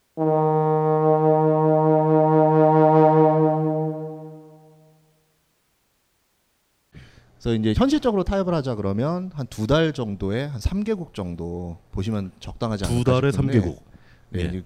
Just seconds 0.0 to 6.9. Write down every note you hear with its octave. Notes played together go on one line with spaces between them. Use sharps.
D#3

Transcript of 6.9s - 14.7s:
그래서 이제 현실적으로 타협을 하자 그러면 한 두 달 정도에 한 3개국 정도 보시면 적당하지 두 않을까 달에 싶은데 3개국. 네, 예.